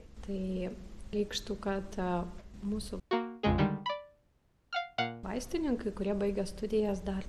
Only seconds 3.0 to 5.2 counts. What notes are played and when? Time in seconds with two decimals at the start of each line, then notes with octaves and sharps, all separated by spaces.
3.11 A#3 F#4
3.43 A#1 F2 C#3 G#3 G#4
3.58 D3 D#3 G3 G#3
3.86 D5 B5
4.73 F5 F#5 F6
4.98 A#2 F5 F#5